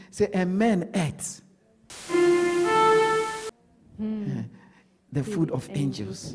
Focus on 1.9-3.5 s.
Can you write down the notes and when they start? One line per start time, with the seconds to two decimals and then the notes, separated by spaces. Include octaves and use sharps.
2.10 F4
2.66 A4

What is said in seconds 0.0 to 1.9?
Say, and men ate